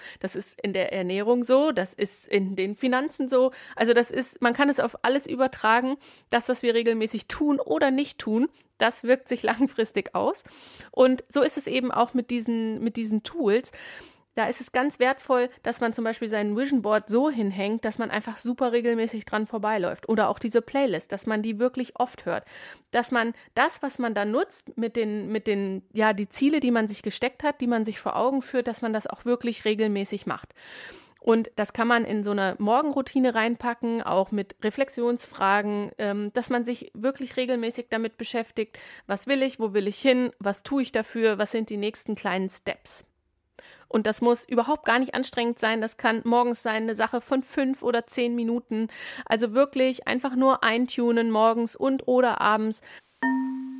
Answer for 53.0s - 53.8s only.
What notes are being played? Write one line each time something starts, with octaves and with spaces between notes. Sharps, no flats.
C4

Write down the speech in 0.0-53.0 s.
das ist in der Ernährung so, das ist in den Finanzen so. Also das ist, man kann es auf alles übertragen. Das, was wir regelmäßig tun oder nicht tun, das wirkt sich langfristig aus. Und so ist es eben auch mit diesen, mit diesen Tools da ist es ganz wertvoll, dass man zum Beispiel sein Vision Board so hinhängt, dass man einfach super regelmäßig dran vorbeiläuft. Oder auch diese Playlist, dass man die wirklich oft hört. Dass man das, was man da nutzt, mit den, mit den, ja, die Ziele, die man sich gesteckt hat, die man sich vor Augen führt, dass man das auch wirklich regelmäßig macht. Und das kann man in so eine Morgenroutine reinpacken, auch mit Reflexionsfragen, ähm, dass man sich wirklich regelmäßig damit beschäftigt, was will ich, wo will ich hin, was tue ich dafür, was sind die nächsten kleinen Steps. Und das muss überhaupt gar nicht anstrengend sein. Das kann morgens sein, eine Sache von fünf oder zehn Minuten. Also wirklich einfach nur eintunen morgens und oder abends,